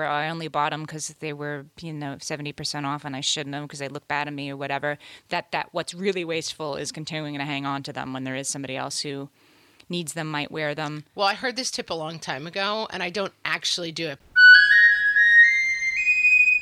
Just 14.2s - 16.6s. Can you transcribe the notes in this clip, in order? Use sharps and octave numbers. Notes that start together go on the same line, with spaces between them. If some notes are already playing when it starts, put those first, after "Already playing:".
F#6
G#6
A#6
G#6
A#6
C7
D#7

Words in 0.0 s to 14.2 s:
Or I only bought them because they were you know seventy percent off, and I shouldn't have because they look bad on me or whatever. That that what's really wasteful is continuing to hang on to them when there is somebody else who needs them, might wear them. Well, I heard this tip a long time ago, and I don't actually do it,